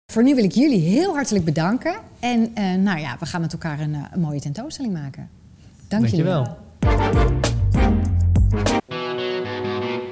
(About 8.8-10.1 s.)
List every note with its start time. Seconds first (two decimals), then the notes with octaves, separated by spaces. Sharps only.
8.90 B2 E3
9.18 F#3
9.45 G#2 B2
9.64 G#2
9.82 A#2